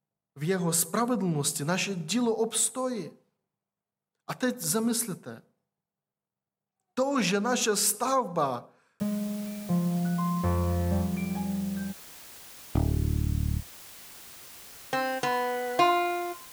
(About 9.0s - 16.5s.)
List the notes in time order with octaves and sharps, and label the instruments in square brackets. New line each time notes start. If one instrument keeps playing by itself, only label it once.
[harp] G#3
D7
F3
F#6
C6
F2
G3
D7
G#5
G6
[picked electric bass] D1
[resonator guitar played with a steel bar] C4
B3
F4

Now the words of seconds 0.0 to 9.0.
v jeho spravedlnosti, naše dílo obstojí. A teď zamyslete, to, že naše stavba